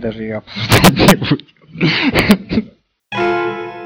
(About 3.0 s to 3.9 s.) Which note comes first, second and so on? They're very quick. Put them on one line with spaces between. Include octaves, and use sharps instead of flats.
G#5 B4 F4 A4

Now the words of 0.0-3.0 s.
даже ее обсуждать не будем.